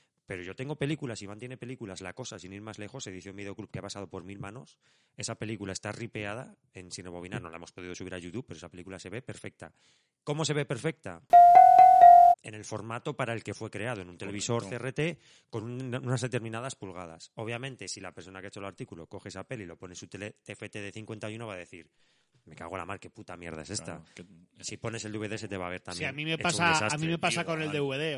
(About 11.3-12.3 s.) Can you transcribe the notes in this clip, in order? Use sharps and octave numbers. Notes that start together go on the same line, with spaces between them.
F5
F#5
F#5
F5